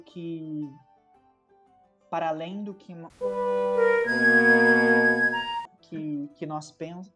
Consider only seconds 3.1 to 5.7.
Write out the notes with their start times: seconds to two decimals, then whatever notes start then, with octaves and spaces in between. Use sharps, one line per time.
3.21 G3 B4
3.75 A#4
4.06 B2 A#3 G#6
5.32 A#5